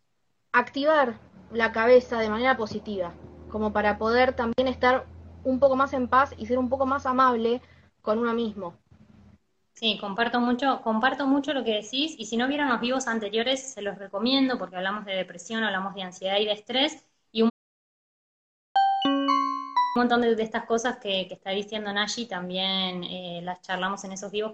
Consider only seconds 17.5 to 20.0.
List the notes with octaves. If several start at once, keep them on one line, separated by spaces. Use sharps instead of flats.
G5
C#4 F#7
C6 C#6
B5